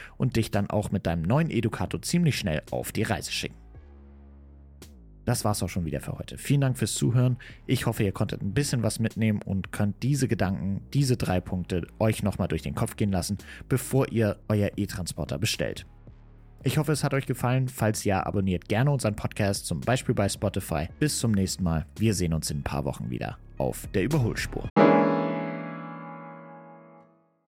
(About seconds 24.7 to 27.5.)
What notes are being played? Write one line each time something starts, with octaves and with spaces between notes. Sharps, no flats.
E3 G#3 A#3 C#4 D4 E4